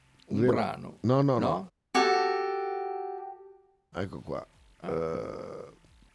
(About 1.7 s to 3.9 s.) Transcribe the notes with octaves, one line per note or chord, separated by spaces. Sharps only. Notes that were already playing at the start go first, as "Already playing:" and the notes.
F#4 G4 A4